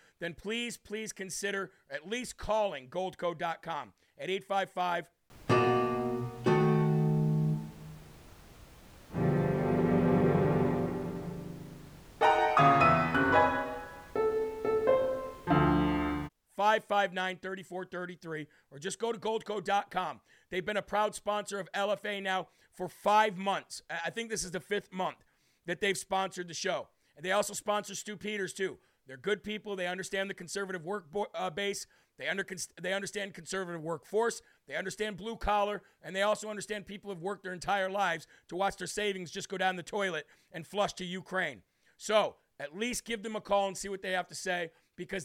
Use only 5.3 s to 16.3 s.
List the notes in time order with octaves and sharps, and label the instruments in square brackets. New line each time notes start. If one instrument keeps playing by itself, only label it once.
[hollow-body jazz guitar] B2 A#3 F#4 D#5
D#3 A3 F#4
[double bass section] G1 E2 B2 D3 F3 G3
[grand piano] A4 D#5 F#5 G5 A#5
A#2 C#3 F4 C#5 D#6
E2 E5 E6 D#7
F#1 C3 F#6
B4 C#5 D#5 G#5 G#6
[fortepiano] A4
A4
C5
[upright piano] D2 F3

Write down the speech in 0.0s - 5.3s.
then please, please consider at least calling goldco.com at 855